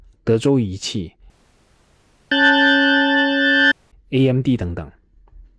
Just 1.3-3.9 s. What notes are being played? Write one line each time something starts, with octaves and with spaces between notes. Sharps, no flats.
C#4 A5 F#6 G6 A6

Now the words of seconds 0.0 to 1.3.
德州仪器、